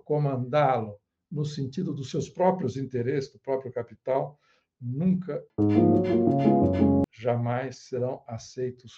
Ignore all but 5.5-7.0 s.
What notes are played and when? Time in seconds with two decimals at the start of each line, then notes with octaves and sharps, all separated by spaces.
5.58 G#2
5.75 F3 A#3
5.92 F#3
6.10 A#3 F4
6.27 C#3
6.45 G#3 B3 F4
6.61 F#2
6.78 C#3 G#3 C#4